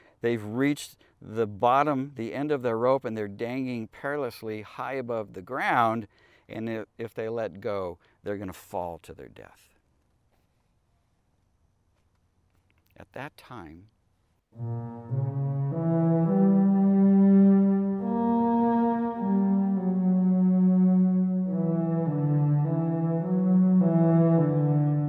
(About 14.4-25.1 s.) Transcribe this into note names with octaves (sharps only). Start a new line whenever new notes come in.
A#2
C#3
E3
G3
A#3
G3
F#3
E3
D3
E3
F#3
E3
D3